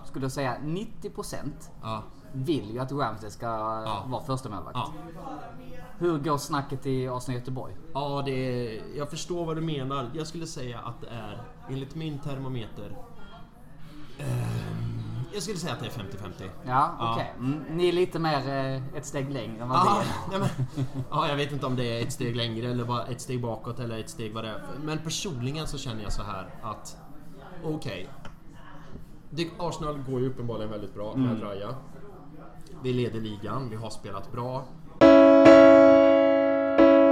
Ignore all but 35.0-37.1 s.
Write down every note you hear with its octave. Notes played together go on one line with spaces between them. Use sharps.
C#4 E4
C#4 E4
C#4 E4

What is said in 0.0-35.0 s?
skulle jag säga 90% Ja. vill ju att Ramsdale ska vara första målvakt. Ja. Hur går snacket i Arsenal Göteborg? Ja, det är, jag förstår vad du menar. Jag skulle säga att det är, enligt min termometer... ehm, jag skulle säga att det är 50-50. Ja, Ja. okej. Mm, ni är lite mer eh, ett steg längre än vad Ja, vi är. nej men, ja, jag vet inte om det är ett steg längre eller bara ett steg bakåt eller ett steg vad det är. Men personligen så känner jag så här att... Okej. Det- Arsenal går ju uppenbarligen väldigt bra med Raja. Vi leder ligan, vi har spelat bra.